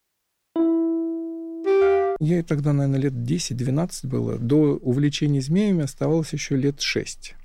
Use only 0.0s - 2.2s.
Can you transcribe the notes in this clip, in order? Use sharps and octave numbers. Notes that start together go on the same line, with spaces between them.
E4
G4
F5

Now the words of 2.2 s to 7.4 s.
Я тогда, наверное, лет 10-12 было. До увлечения змеями оставалось еще лет 6.